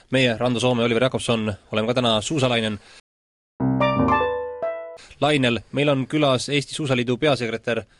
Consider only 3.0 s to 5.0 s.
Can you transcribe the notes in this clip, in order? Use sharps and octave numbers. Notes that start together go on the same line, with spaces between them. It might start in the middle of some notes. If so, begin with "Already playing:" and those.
C2
D5 A#5 D6
G#1 D#2
A5 C6 D6
B4
E5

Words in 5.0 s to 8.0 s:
lainel. meil on külas Eesti Suusaliidu peasekretär